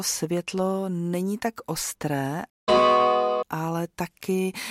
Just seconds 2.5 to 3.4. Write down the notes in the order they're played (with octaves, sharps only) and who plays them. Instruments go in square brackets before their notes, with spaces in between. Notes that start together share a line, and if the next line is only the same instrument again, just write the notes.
[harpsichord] G#3 B3 F#4 B5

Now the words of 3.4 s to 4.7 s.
ale taky